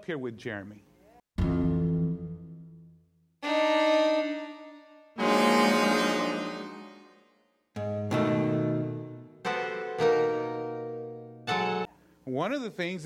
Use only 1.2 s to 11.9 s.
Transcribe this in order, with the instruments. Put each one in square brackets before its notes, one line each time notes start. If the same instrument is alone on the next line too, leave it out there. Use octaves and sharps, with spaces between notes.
[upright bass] F2 E3
[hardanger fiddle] D4 D#4
[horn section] F3 F#3 D#4 [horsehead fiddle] G#3 [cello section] A#3 D4
[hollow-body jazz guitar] G#2
B2 D#3 A3
[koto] B3 F#4 G4 A4 C5
B2 A#3 D#4 A#4
F#3 G#3 A4 F#5 A5